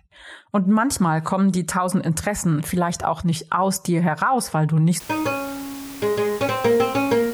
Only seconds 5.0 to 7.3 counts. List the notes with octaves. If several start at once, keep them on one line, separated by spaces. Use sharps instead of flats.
D#4
C#4
G#3
G#3
C#4
C4
A#3
C4
C#4
A#3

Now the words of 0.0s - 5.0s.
Und manchmal kommen die tausend Interessen vielleicht auch nicht aus dir heraus, weil du nicht